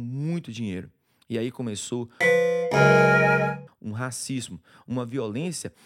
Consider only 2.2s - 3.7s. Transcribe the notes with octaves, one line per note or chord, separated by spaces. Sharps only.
F3 B4 B6
C#2 F#2 A#4 D#5 G#5